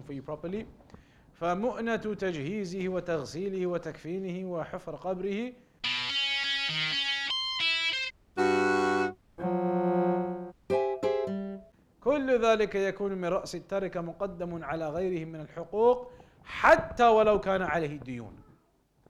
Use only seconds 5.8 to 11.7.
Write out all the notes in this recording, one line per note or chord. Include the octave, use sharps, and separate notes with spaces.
B2
C#4
C#4
D#3
C#4
C6
E4
C5
G2 F#4
F3 F#3
G4 C5 E5 G#5
G4 G#4 C5 E5
G3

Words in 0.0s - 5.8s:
for you properly. فمؤنة تجهيزه وتغسيله وتكفينه وحفر قبره